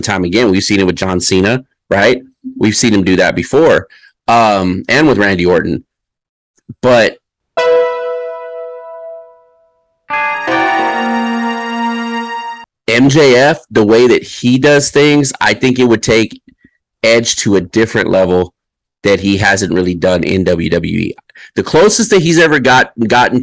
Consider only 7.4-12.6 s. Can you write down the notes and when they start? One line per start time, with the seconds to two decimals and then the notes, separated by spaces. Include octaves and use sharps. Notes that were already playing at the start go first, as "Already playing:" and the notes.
7.57 B4 E5
10.10 D4 G#4 A#5
10.47 B3 E4 F#4 C5 D5 G5
10.79 A#3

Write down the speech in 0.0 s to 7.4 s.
and time again. We've seen it with John Cena, right? We've seen him do that before. Um, and with Randy Orton. But